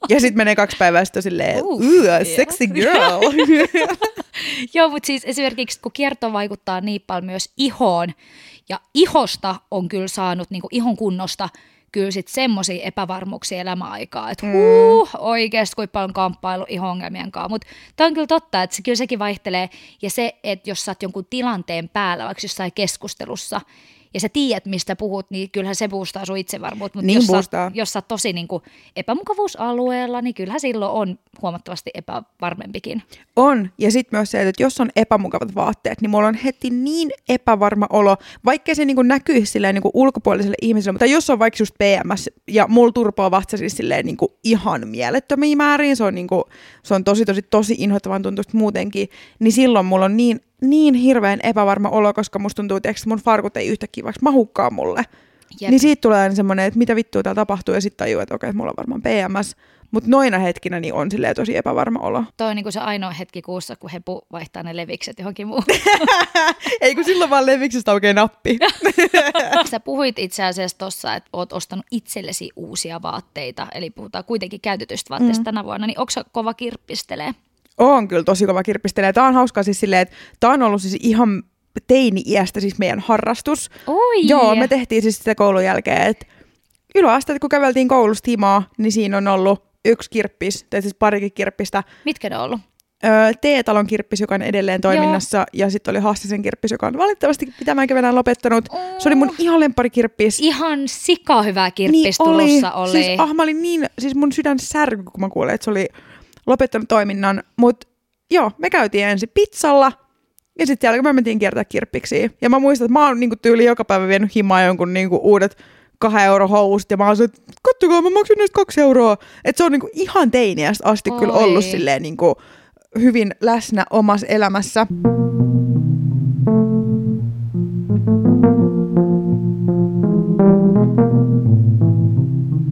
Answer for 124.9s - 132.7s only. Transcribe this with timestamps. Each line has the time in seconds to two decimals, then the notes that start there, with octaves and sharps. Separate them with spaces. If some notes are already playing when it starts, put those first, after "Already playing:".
Already playing: F3
125.05 B2 A#3
125.40 B2
125.76 D#3
126.12 C3
126.47 F3 A3
126.83 A#2
127.19 A#2
127.55 F3
127.89 A2 G#3
128.08 A3
128.25 F3 B3
128.43 A#3
128.62 F3
128.96 F3
129.33 A#2
129.68 F3
130.03 E3 G#3
130.39 E3 G3
130.75 B2 G#3
130.98 A#3
131.11 B2
131.46 A2
131.81 E3
132.17 C3
132.52 D#3